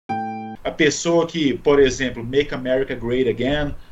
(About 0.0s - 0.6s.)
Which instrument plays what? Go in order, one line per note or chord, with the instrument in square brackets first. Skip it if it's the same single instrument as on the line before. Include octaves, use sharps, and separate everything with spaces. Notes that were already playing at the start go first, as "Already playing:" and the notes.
[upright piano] A2 G5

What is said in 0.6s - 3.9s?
A pessoa que, por exemplo, Make America Great Again,